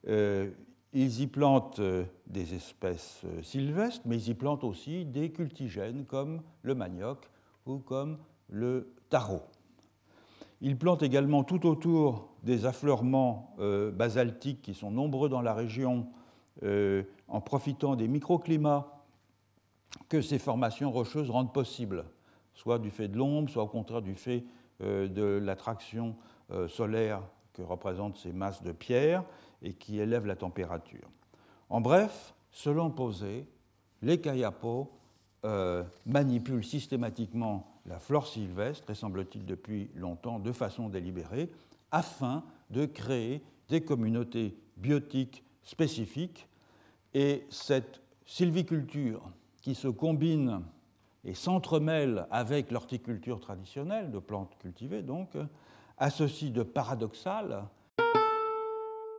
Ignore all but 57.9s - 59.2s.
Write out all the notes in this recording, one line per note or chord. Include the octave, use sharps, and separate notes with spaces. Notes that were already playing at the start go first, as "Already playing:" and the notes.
A#4
A4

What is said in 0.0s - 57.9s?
Ils y plantent euh, des espèces euh, sylvestres, mais ils y plantent aussi des cultigènes comme le manioc ou comme le taro. Ils plantent également tout autour des affleurements euh, basaltiques qui sont nombreux dans la région en profitant des microclimats que ces formations rocheuses rendent possibles, soit du fait de l'ombre, soit au contraire du fait de l'attraction solaire que représentent ces masses de pierre et qui élèvent la température. En bref, selon Posé, les Kayapos euh, manipulent systématiquement la flore sylvestre, et semble-t-il depuis longtemps de façon délibérée, afin de créer des communautés biotiques spécifiques. Et cette sylviculture qui se combine et s'entremêle avec l'horticulture traditionnelle de plantes cultivées, donc, à ceci de paradoxal,